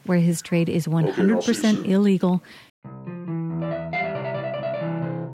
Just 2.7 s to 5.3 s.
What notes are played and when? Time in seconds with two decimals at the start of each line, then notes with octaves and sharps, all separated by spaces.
2.85 C2
3.07 F3
3.28 E3
3.50 E2
3.62 D5
3.71 E2 E5
3.93 G3 F5
4.04 E5
4.15 C3 D5
4.25 E5
4.34 C2 D5
4.44 E5
4.54 D5
4.58 C2 E5
4.74 D5
4.81 E3
5.02 C3 C5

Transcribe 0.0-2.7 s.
where his trade is 100% illegal,